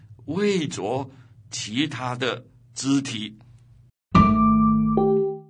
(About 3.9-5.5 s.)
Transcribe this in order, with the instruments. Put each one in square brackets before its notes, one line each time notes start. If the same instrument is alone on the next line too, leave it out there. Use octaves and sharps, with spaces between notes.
[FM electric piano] G#1 D6 [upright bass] D#3 A3
[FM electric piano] G4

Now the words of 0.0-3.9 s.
为着其他的肢体。